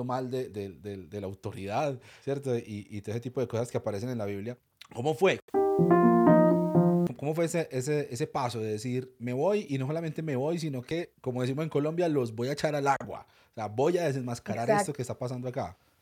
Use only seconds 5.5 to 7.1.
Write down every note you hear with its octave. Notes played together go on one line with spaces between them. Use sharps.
D#4 G4
F3
F4
A#3
F3 D#4
D#4
F3